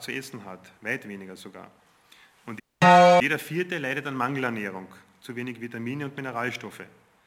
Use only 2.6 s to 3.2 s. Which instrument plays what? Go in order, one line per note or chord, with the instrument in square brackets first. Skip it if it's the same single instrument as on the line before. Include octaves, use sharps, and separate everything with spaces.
[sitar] F3